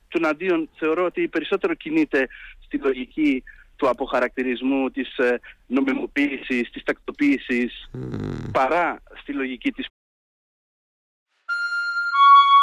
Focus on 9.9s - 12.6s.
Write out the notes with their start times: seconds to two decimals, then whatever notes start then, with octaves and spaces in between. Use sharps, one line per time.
11.48 F6
12.13 C#6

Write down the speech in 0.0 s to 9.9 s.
του αντίον θεωρώ ότι περισσότερο κινείται στη λογική του αποχαρακτηρισμού, της ε, νομιμοποίησης, της τακτοποίησης παρά στη λογική της